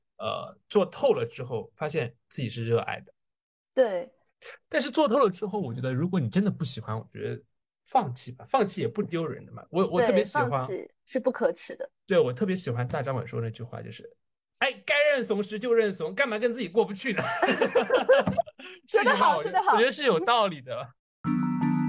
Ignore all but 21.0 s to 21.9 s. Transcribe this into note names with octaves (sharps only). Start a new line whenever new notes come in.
D#3 F#3 B3 D4 E6
A#5
D#3 F#3 B3 D4 A5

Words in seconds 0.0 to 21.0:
呃，做透了之后，发现自己是热爱的，对。但是做透了之后，我觉得如果你真的不喜欢，我觉得放弃吧，放弃也不丢人的嘛。我我特别喜欢，是不可耻的。对我特别喜欢大张伟说那句话，就是，哎，该认怂时就认怂，干嘛跟自己过不去呢？说得好，说得好，我觉得是有道理的。